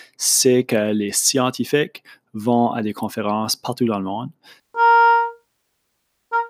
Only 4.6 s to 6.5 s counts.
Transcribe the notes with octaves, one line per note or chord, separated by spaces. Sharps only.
A#4
A#4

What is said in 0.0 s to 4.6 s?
c'est que les scientifiques vont à des conférences partout dans le monde